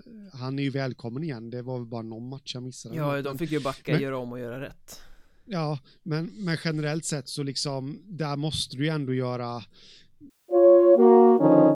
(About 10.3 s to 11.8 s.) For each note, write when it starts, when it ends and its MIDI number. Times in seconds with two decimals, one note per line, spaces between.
10.51 10.95 65
10.51 10.95 73
10.97 11.34 58
10.97 11.34 66
11.39 11.70 50
11.39 11.70 51
11.39 11.70 53
11.39 11.70 61
11.39 11.70 63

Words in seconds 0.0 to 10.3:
han är ju välkommen igen. Det var väl bara någon match jag missade. Ja, de fick ju backa, men, göra om och göra rätt. Ja, men, men generellt sett så liksom, där måste du ju ändå göra